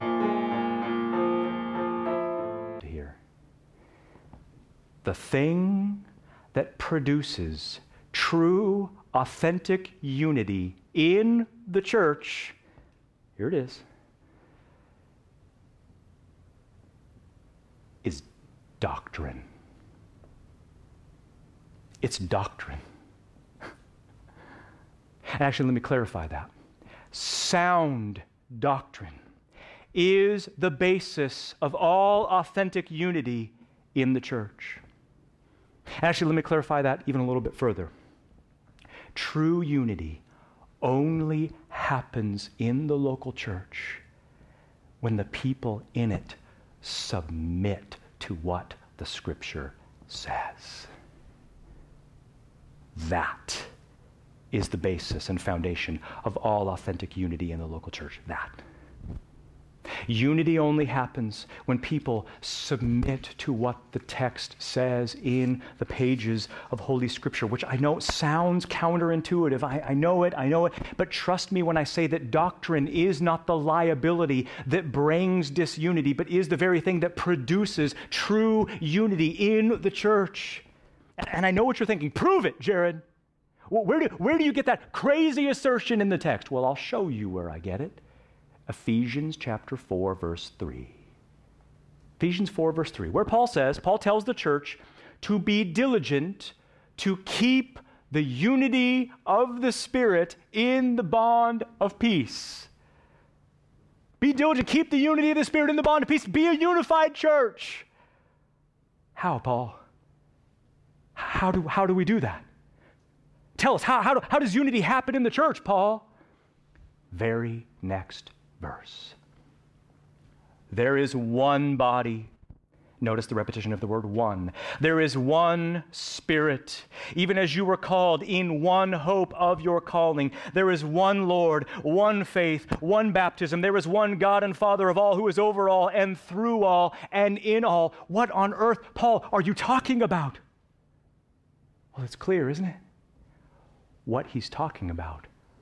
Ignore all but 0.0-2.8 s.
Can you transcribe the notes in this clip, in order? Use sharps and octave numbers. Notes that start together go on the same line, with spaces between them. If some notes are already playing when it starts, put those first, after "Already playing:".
Already playing: A#2 F3 E4
G#3
A#2
A#2
F3
F3
F3
F3 E4 E5
A2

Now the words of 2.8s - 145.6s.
to hear. The thing that produces true, authentic unity in the church, here it is, is doctrine. It's doctrine. Actually, let me clarify that. Sound doctrine is the basis of all authentic unity in the church. Actually, let me clarify that even a little bit further. True unity only happens in the local church when the people in it submit to what the Scripture says. That is the basis and foundation of all authentic unity in the local church. That. Unity only happens when people submit to what the text says in the pages of Holy Scripture, which I know sounds counterintuitive. I, I, know it, I know it. But trust me when I say that doctrine is not the liability that brings disunity, but is the very thing that produces true unity in the church. And I know what you're thinking. Prove it, Jared. where, do, where do you get that crazy assertion in the text? Well, I'll show you where I get it. Ephesians chapter 4, verse 3. Ephesians 4, verse 3, where Paul says, Paul tells the church to be diligent to keep the unity of the Spirit in the bond of peace. Be diligent, keep the unity of the Spirit in the bond of peace. Be a unified church. How, Paul? How do, how do we do that? Tell us, how, how, how does unity happen in the church, Paul? Very next verse. There is one body. Notice the repetition of the word one. There is one Spirit, even as you were called in one hope of your calling. There is one Lord, one faith, one baptism. There is one God and Father of all who is over all and through all and in all. What on earth, Paul, are you talking about? Well, it's clear, isn't it? What he's talking about